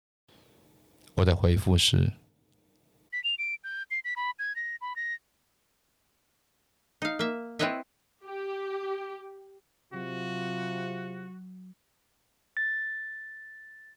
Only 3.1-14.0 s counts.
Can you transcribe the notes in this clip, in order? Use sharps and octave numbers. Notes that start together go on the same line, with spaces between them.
B6
F7
D7
G6
C7
B6
B5
G#6
A#6
B5
A#6
D#4 F5
A#3 E5
C4 E4 B4 C#5 D#5 E5
G4
C3 F#3 F4 F#4
A6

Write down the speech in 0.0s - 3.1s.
我的回复是：